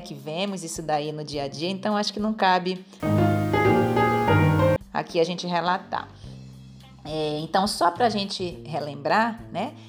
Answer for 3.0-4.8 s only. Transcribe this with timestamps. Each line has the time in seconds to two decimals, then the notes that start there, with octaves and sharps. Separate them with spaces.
3.03 G#2 D#3 D#4
3.18 F4
3.53 G#4
3.65 A#2 F3 G4
3.96 G#4
4.27 G2 D#3 A#4
4.59 C5